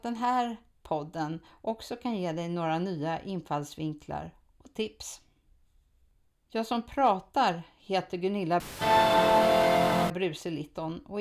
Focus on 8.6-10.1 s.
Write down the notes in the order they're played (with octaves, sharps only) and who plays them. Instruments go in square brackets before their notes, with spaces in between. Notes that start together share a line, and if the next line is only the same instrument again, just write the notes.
[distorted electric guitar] F3 A3 [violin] A5
[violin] F5